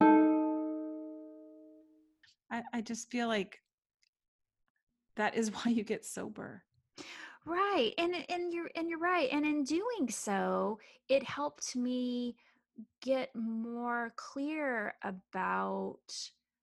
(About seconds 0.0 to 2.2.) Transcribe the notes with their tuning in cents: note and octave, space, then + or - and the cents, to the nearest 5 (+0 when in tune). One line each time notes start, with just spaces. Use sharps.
D#4 +0 A4 +0